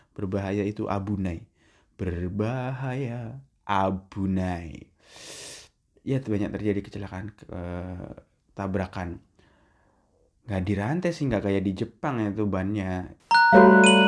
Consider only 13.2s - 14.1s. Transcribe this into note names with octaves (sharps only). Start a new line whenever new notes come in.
A#5 F#6
G3 A3 F#4 B4 C#5 F5
D#7 F#7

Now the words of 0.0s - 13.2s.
Berbahaya itu abu naik. Berbahaya abu naik. Ya, banyak terjadi kecelakaan, ke, tabrakan nggak dirantai sih nggak kayak di Jepang ya tuh bannya.